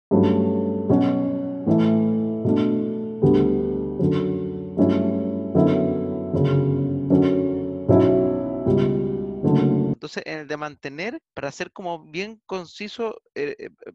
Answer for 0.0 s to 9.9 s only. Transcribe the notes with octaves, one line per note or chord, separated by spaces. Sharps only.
G2 F#3 A3 C#4
B2 F#3 C#4 F#4
A2 E3 A3 E4
B2 A3 D4
D2 D3 G3 B3
F#2 D3 F#3
G2 F#3 A3 C#4 E4
F#2 D3 F#3 B3 E4
G1 F#2 C#3
F#2 D3 F#3 C#4
B1 B2 F#3 C#4 E4
C#2 B2 G3
F#1 F#2 D3 A3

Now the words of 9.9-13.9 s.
Entonces, en el de mantener, para ser como bien conciso, eh, eh,